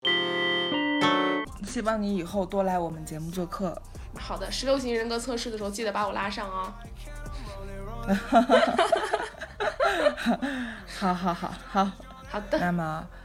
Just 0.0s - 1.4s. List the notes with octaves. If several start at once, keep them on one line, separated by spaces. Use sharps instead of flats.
G#2 C3 F3 B6 G7
D4 C5 A#5
F#2 D#3 F#3 A3 A4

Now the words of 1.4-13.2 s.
希望你以后多来我们节目做客。好的，十六型人格测试的时候记得把我拉上 啊。好好好好，好的，那么